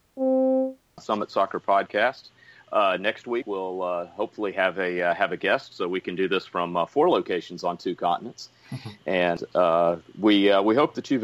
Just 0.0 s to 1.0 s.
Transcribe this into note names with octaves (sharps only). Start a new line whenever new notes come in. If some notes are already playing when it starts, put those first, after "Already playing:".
C4